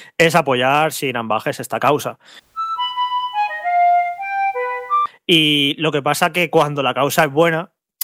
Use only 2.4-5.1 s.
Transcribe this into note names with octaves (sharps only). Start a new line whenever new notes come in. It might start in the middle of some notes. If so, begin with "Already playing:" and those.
E6
B5
B5
G#5
D#5
F5
G5
B4
D6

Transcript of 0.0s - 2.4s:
es apoyar sin ambajes esta causa.